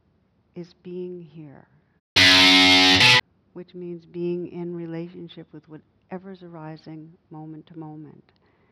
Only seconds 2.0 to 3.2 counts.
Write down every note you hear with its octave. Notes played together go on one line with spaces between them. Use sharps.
F#2
B2